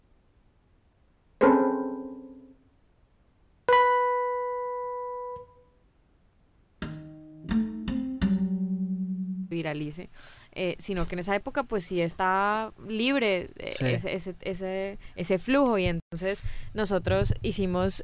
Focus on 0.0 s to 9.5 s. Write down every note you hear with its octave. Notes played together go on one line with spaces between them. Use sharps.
C4 C#4 G#4 A4 B4 C5
B4 B5
D#3
A3 D#4
C4
F#3 G3